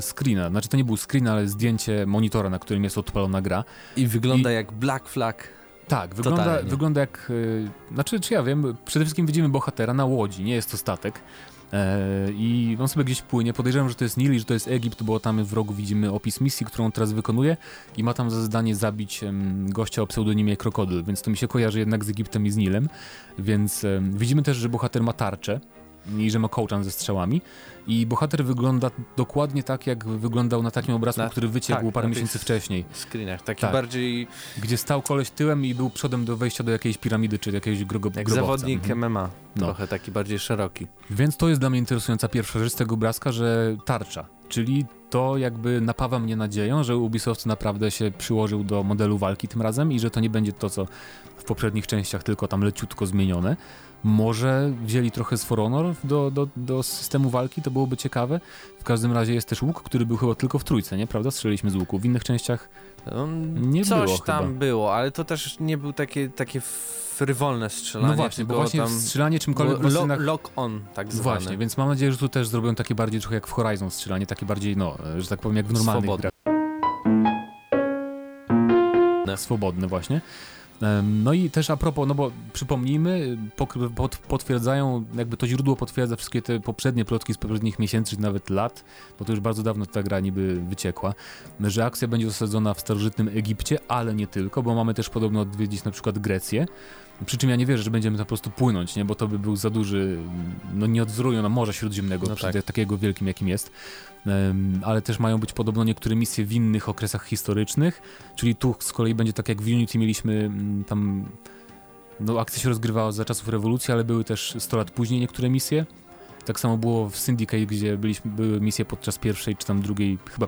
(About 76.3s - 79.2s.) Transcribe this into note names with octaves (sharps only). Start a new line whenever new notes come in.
D#4
B5
A2
G#5
C#4
A#2
F4
F4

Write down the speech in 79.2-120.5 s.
grach, swobodne właśnie. No i też a propos, no bo przypomnijmy, potwierdzają, jakby to źródło potwierdza wszystkie te poprzednie plotki z poprzednich miesięcy, czy nawet lat, bo to już bardzo dawno ta gra niby wyciekła, że akcja będzie osadzona w starożytnym Egipcie, ale nie tylko, bo mamy też podobno odwiedzić na przykład Grecję. Przy czym ja nie wierzę, że będziemy tam po prostu płynąć, nie? bo to by był za duży, no nie odwzórują na Morze Śródziemnego, No tak. te- takiego wielkim jakim jest. Em, ale też mają być podobno niektóre misje w innych okresach historycznych, czyli tu z kolei będzie tak jak w Unity mieliśmy mm, tam, no akcja się rozgrywała za czasów rewolucji, ale były też 100 lat później niektóre misje. Tak samo było w Syndicate, gdzie byliśmy, były misje podczas pierwszej czy tam drugiej, chyba